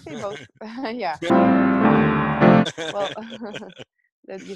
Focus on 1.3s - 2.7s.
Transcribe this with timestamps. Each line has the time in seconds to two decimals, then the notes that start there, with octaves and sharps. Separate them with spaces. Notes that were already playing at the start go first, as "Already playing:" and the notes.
Already playing: A#1 A2 G3 C4 F4
1.81 D#2 D3 A3
2.41 C3 F3 A3 D4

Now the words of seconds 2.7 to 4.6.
Well, you